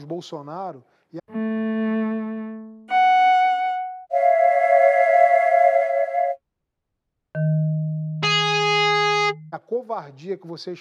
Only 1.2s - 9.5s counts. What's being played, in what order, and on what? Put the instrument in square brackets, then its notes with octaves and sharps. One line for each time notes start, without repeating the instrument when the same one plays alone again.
[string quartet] A3
F#5
[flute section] C#5 E5 F5
[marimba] D#3
[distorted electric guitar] G#4